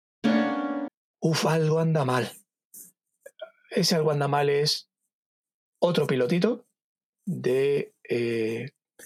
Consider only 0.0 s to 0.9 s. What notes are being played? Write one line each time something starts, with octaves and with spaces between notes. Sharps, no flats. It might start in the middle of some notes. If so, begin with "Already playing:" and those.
A#3 B3 C#4 D4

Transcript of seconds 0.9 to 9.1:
uff, algo anda mal. Ese algo anda mal es otro pilotito de eh,